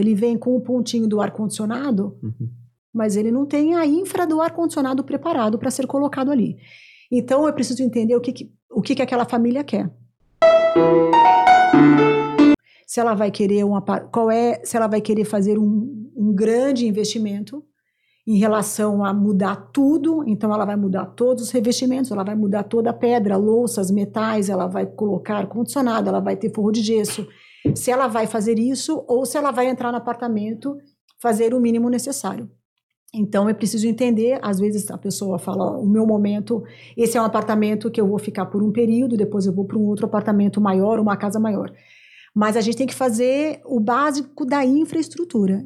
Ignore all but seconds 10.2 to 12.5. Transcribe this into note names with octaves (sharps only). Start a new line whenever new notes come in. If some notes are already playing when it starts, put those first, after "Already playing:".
E5
E3
A#5
F#5
F#5
D3
A4
D4